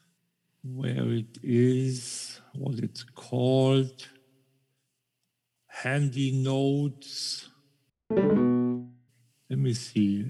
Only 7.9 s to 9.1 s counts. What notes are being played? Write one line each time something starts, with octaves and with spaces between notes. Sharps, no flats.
A3
G3
D3
G#3
B2